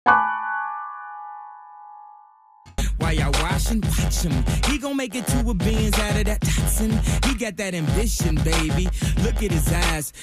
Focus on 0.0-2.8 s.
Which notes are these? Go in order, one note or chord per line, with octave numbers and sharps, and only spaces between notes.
G#5 A5 B5 C#6 D6 F#6